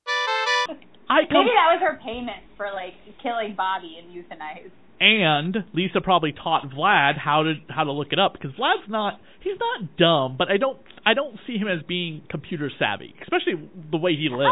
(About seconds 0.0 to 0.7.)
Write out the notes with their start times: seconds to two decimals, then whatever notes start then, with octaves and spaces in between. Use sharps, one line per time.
0.07 B4 D5
0.27 A4 C5
0.46 B4 D5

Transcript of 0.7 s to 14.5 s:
I come Maybe that was her payment for like killing Bobby and euthanized. and Lisa probably taught Vlad how to how to look it up because Vlad's not he's not dumb, but I don't I don't see him as being computer savvy, especially the way he lives.